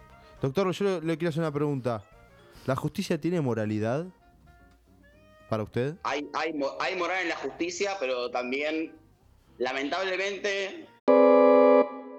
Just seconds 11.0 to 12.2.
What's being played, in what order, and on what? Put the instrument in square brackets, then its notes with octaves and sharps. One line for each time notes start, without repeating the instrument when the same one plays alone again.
[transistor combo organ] C4 G#4 B4 D5